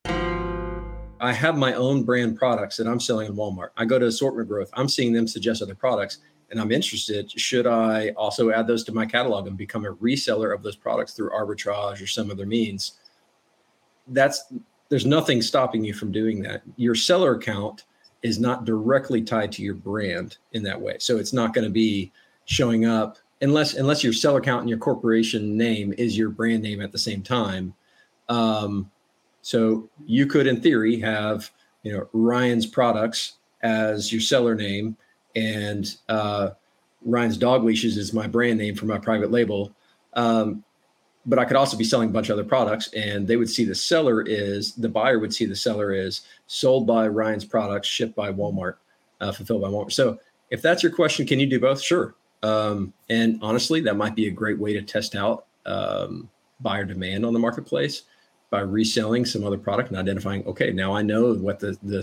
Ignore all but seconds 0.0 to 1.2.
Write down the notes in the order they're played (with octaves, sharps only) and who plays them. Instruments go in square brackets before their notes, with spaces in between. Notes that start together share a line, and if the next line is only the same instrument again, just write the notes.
[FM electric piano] G#1 G#2 [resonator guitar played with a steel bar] B2 F3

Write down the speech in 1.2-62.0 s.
I have my own brand products that I'm selling in Walmart. I go to assortment growth. I'm seeing them suggest other products and I'm interested, should I also add those to my catalog and become a reseller of those products through arbitrage or some other means? That's there's nothing stopping you from doing that. Your seller account is not directly tied to your brand in that way. So it's not going to be showing up unless unless your seller account and your corporation name is your brand name at the same time. Um, so you could, in theory, have you know Ryan's products as your seller name and uh, Ryan's Dog Leashes is my brand name for my private label. Um, but I could also be selling a bunch of other products, and they would see the seller is the buyer would see the seller is sold by Ryan's products, shipped by Walmart, uh, fulfilled by Walmart. So if that's your question, can you do both? Sure. Um, and honestly, that might be a great way to test out um, buyer demand on the marketplace by reselling some other product and identifying, okay, now I know what the, the